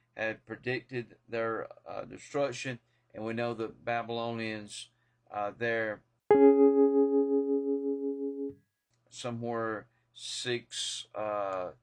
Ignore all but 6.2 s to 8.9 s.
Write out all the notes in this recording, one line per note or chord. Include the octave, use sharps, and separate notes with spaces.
C#4 G#4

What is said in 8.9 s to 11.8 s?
somewhere six